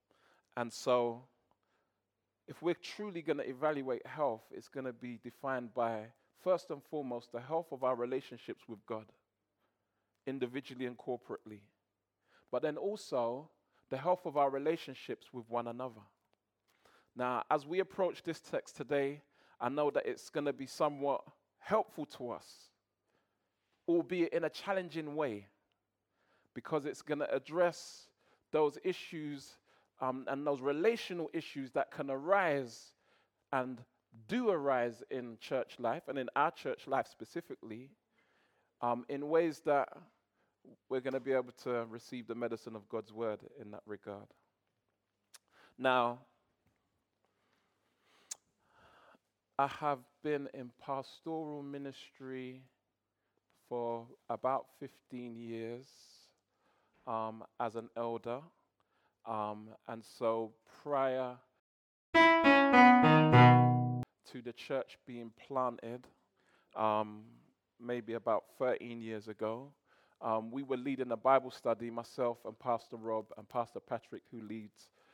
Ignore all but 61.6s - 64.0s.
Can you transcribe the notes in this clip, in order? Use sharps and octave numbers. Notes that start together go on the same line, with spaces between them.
E4
C#4
B3
D#3
B2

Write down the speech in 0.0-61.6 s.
And so, if we're truly going to evaluate health, it's going to be defined by, first and foremost, the health of our relationships with God, individually and corporately. But then also, the health of our relationships with one another. Now, as we approach this text today, I know that it's going to be somewhat helpful to us, albeit in a challenging way, because it's going to address those issues um, and those relational issues that can arise and do arise in church life and in our church life specifically um, in ways that we're going to be able to receive the medicine of God's word in that regard. Now, I have been in pastoral ministry for about 15 years um, as an elder. Um, and so prior